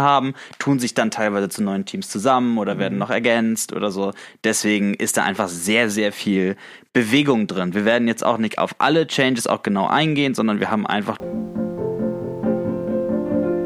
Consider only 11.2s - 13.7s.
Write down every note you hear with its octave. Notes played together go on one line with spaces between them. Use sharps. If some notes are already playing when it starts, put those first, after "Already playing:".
Already playing: F3 G4
F3
F3
C3 A4
F3
C3
F3 G4
F3 C4
F3 C4
F3 D4
D4
F3
F4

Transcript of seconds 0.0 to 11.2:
haben, tun sich dann teilweise zu neuen Teams zusammen oder werden noch ergänzt oder so. Deswegen ist da einfach sehr, sehr viel Bewegung drin. Wir werden jetzt auch nicht auf alle Changes auch genau eingehen, sondern wir haben einfach